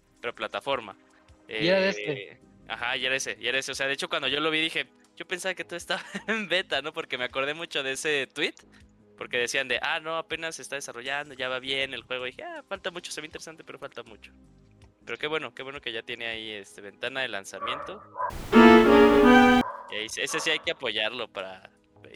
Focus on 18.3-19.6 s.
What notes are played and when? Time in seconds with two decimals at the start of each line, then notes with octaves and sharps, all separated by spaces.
18.53 A#3 B3 E4 F4 A4
18.86 A#3 C#4 D4 G#4 A#4
19.22 B3 G5